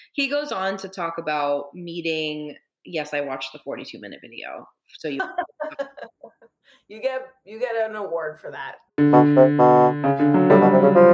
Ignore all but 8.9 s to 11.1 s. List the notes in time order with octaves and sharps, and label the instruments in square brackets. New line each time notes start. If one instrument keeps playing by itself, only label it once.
[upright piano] D3
[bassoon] B2 [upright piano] D3
[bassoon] C3
B2
[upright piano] C#3
D3
F#3
[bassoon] A2 [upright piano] G3
[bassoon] B2
C3
C#3
F3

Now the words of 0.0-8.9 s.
He goes on to talk about meeting. Yes, I watched the 42 minute video. So you You get you get an award for that.